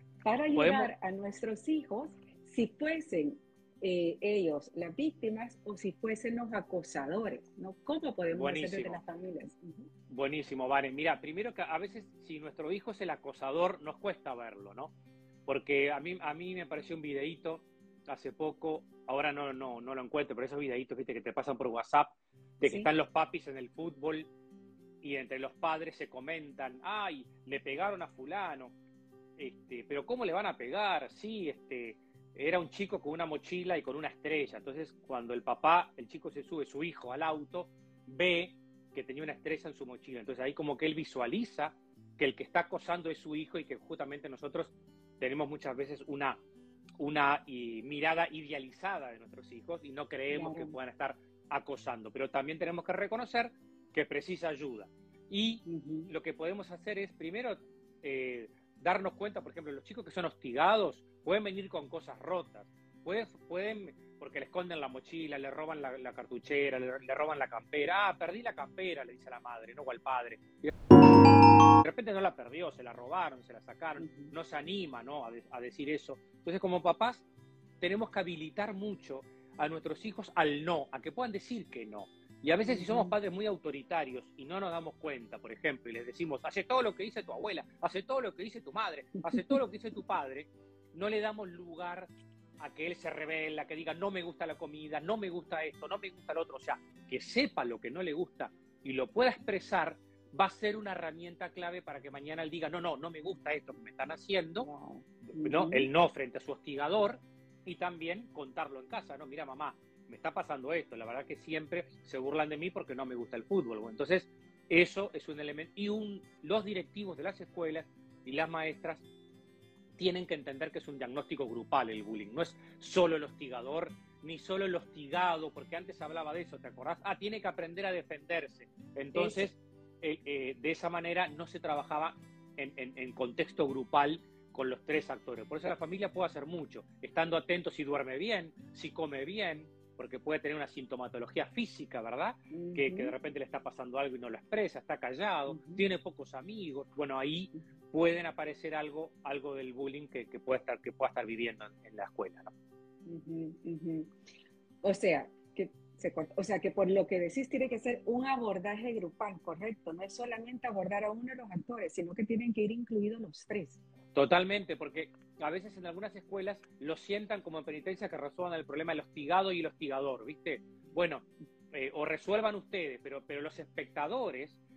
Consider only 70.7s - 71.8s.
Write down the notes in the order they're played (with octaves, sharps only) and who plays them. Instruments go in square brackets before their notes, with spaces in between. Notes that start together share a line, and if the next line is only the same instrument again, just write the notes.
[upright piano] G#2 D#3 A#3 C#4 [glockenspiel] B5
[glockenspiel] A#5
A#5
G#5
A#5
C#6